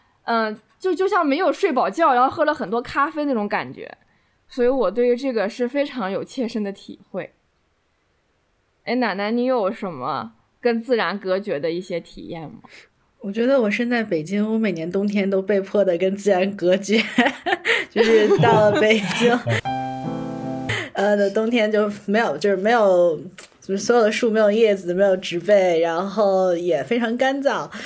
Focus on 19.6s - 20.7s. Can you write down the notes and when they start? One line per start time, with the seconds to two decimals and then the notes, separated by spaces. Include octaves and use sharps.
19.65 C3 G5
20.04 E3 A3 C4
20.42 C3